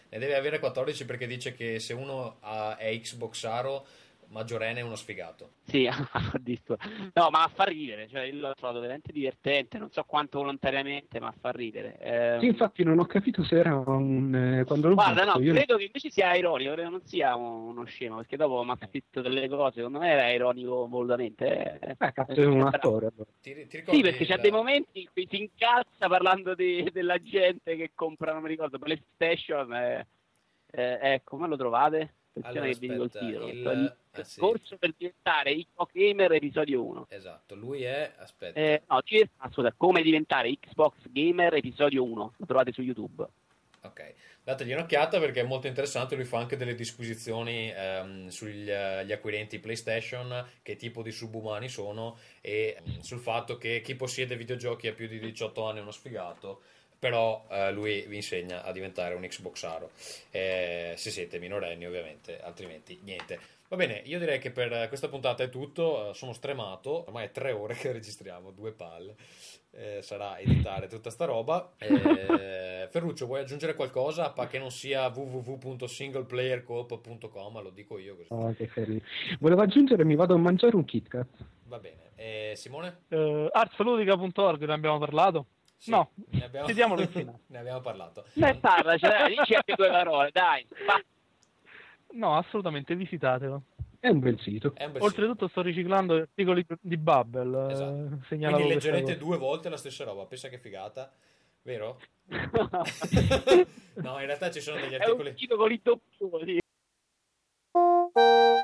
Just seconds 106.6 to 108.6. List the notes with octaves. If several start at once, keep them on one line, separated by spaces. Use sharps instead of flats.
F4
A#3 G5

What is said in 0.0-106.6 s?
Ne deve avere 14 perché dice che se uno ha- è Xboxaro maggiorenne è uno sfigato. Sì, addirittura. No, ma fa ridere, cioè io l'ho trovato veramente divertente, non so quanto volontariamente, ma fa ridere. Eh, Sì, infatti non ho capito se era un... eh, quando l'ho Guarda, visto, no, io- credo che invece sia ironico, credo non sia uno scemo, perché dopo mi ha scritto delle cose, secondo me era ironico volutamente. eh. Eh, cazzo, è un attore. allora. Ti, ti ricordi Sì, perché c'ha il- dei momenti in cui si incazza parlando di- della gente che compra, non mi ricordo, PlayStation. eh, eh, ecco, come lo trovate? Attenzione Allora, aspetta, il- Ah, sì. corso per diventare Xbox Gamer episodio 1. Esatto, lui è... Aspetta. Eh, no, ah, scusa, come diventare Xbox Gamer episodio 1. Lo trovate su YouTube. Ok, dategli un'occhiata perché è molto interessante, lui fa anche delle disquisizioni ehm, sugli eh, acquirenti PlayStation, che tipo di subumani sono e mm, sul fatto che chi possiede videogiochi a più di 18 anni è uno sfigato, però eh, lui vi insegna a diventare un Xboxaro, eh, se siete minorenni ovviamente, altrimenti niente. Va bene, io direi che per questa puntata è tutto, eh, sono stremato, ormai è tre ore che registriamo, due palle, eh, sarà editare tutta sta roba. Eh, Ferruccio, vuoi aggiungere qualcosa? Pa che non sia www.singleplayercoop.com, lo dico io così. Oh, che carino. Volevo aggiungere, mi vado a mangiare un Kit Kat. Va bene. Eh, Simone? Eh, artsludica.org ne abbiamo parlato? Sì, no, ne abbiamo... chiediamolo in finale. ne abbiamo parlato. Dai, parla, cioè, dici anche due parole, dai. fa- No, assolutamente, visitatelo. È un bel sito. È un bel Oltretutto sto riciclando articoli di Bubble. eh, Esatto. segnalavo Quindi leggerete due volte la stessa roba, pensa che figata, vero? no, in realtà ci sono degli È un articoli, sito con i doppioni.